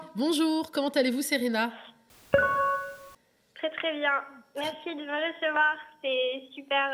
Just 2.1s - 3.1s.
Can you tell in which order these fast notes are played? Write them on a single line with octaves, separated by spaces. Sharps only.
C#5 F#6 C#6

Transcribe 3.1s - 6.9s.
Très très bien, merci de me recevoir, c'est super.